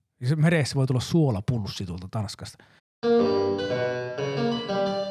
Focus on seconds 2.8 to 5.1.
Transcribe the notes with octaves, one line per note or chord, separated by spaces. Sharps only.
A#3
G2
B4
B2
C#3
A#3
B5
G3
D5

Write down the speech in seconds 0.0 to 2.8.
Ja se meressä voi tulla suolapulssi tuolta Tanskasta